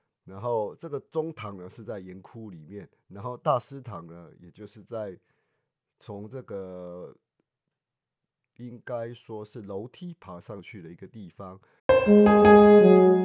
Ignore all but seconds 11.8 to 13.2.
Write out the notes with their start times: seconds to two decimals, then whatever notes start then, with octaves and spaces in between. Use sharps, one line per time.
11.89 C5
12.07 G#3
12.26 G#4
12.44 G#3 G#4
12.81 F#3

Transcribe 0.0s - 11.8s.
然后这个中堂呢是在岩窟里面，然后大师堂呢也就是在从这个。应该说是楼梯爬上去的一个地方。